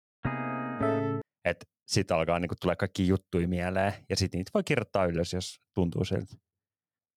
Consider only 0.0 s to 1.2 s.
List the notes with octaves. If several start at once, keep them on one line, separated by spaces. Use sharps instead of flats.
C3 A#3 B3 D#4 G#4
A2 C#3 A4 E5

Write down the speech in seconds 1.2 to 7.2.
että sitten alkaa niin kuin, tulee kaikki juttuja mieleen ja sitten niitä voi kirjoittaa ylös, jos tuntuu siltä.